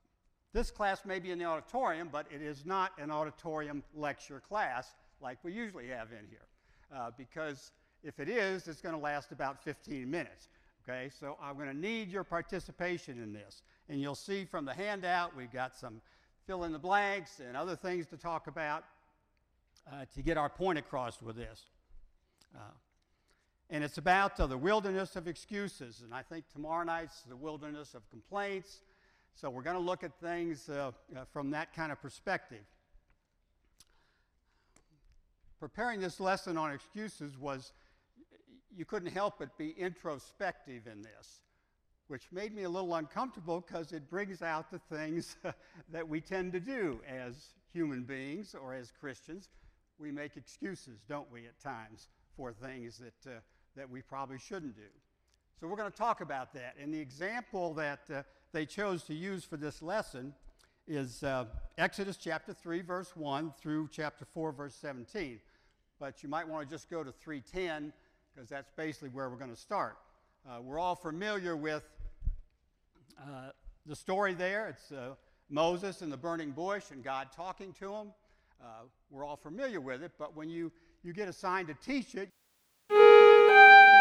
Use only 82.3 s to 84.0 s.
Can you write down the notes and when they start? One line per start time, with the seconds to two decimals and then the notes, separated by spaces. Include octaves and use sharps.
82.93 G#4 A#4
83.52 G5